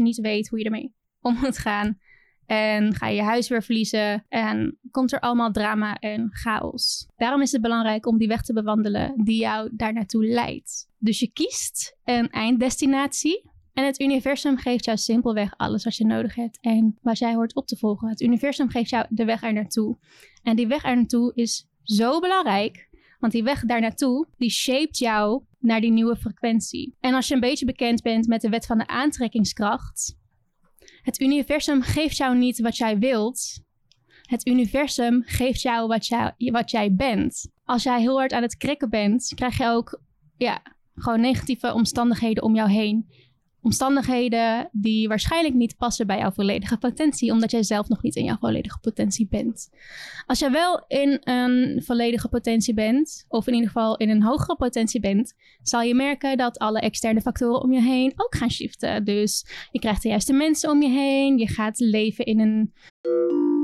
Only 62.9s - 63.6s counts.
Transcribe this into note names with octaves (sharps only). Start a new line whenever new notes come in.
F4 B4
D4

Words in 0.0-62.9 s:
niet weet hoe je ermee om moet gaan. En ga je je huis weer verliezen en komt er allemaal drama en chaos. Daarom is het belangrijk om die weg te bewandelen die jou daar naartoe leidt. Dus je kiest een einddestinatie en het universum geeft jou simpelweg alles wat je nodig hebt en wat jij hoort op te volgen. Het universum geeft jou de weg er naartoe. En die weg er naartoe is zo belangrijk, want die weg daar naartoe, die shaped jou naar die nieuwe frequentie. En als je een beetje bekend bent met de wet van de aantrekkingskracht, het universum geeft jou niet wat jij wilt. Het universum geeft jou wat, jij, wat jij bent. Als jij heel hard aan het krikken bent, krijg je ook ja, gewoon negatieve omstandigheden om jou heen omstandigheden die waarschijnlijk niet passen bij jouw volledige potentie, omdat jij zelf nog niet in jouw volledige potentie bent. Als jij wel in een volledige potentie bent, of in ieder geval in een hogere potentie bent, zal je merken dat alle externe factoren om je heen ook gaan shiften. Dus je krijgt de juiste mensen om je heen, je gaat leven in een